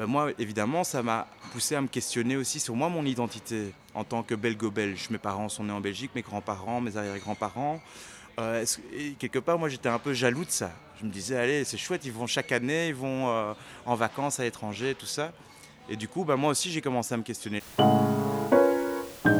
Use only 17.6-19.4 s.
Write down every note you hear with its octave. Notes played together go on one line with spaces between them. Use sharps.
A2 C#3 G#3 F#5 F#7
C#4 F4 A#4 B4 C#5
A#1 G#2 G6